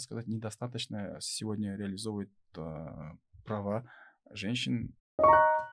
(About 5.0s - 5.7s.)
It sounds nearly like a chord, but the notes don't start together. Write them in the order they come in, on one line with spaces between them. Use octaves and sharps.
D#5 C#6 A#5 F#6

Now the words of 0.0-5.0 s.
сказать, недостаточно сегодня реализовывают э, права женщин